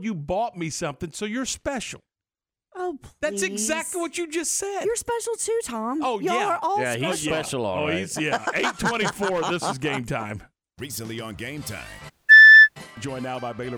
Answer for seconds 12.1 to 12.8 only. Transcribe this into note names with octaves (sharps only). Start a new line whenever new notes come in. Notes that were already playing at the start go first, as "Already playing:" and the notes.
A6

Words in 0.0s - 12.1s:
you bought me something, so you're special. Oh, please. That's exactly what you just said. You're special too, Tom. Oh, Y'all yeah. are all Yeah, special. he's special, all oh, he's yeah. Eight twenty-four. this is game time. Recently on Game Time.